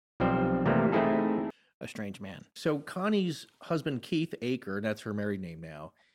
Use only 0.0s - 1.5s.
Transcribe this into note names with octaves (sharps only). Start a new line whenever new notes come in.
B1 F3 G3 C4 C5
C3 E3 F3 G3 A3 A#3
A3 C4 D#4 E4 G#4 A4